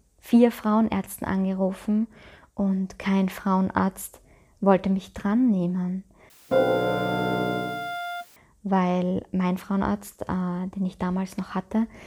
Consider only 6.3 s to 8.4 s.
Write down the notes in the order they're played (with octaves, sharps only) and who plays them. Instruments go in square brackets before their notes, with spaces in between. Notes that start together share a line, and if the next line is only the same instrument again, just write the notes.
[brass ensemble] B1 D3 [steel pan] C4 B4 [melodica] F5